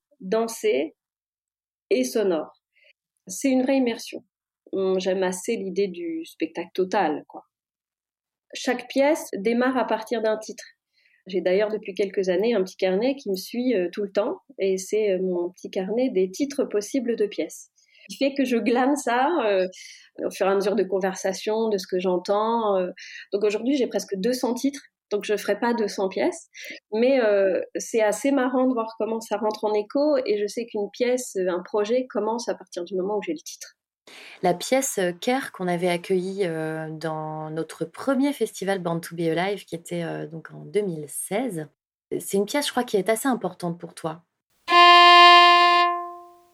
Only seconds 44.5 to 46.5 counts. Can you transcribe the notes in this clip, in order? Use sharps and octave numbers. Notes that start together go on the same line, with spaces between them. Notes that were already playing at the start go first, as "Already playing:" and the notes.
F4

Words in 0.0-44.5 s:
dansée et sonore. C'est une vraie immersion. J'aime assez l'idée du spectacle total, quoi chaque pièce démarre à partir d'un titre. J'ai d'ailleurs depuis quelques années un petit carnet qui me suit euh, tout le temps et c'est euh, mon petit carnet des titres possibles de pièces. Ce qui fait que je glane ça euh, au fur et à mesure de conversation, de ce que j'entends. Donc aujourd'hui, j'ai presque 200 titres, donc je ferai pas 200 pièces, mais c'est assez marrant de voir comment ça rentre en écho et je sais qu'une pièce, un projet commence à partir du moment où j'ai le titre. La pièce euh, Care qu'on avait accueillie euh, dans notre premier festival Born to Be Alive, qui était euh, donc en 2016, c'est une pièce, je crois, qui est assez importante pour toi.